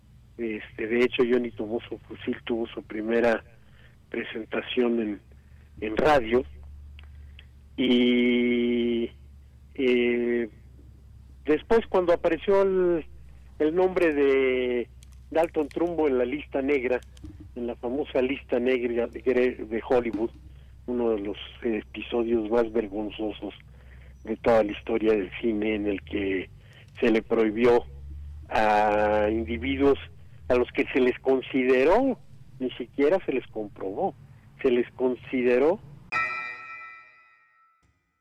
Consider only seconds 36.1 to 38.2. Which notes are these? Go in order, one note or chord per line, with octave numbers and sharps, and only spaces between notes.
E6 A#6 B6 D7 D#7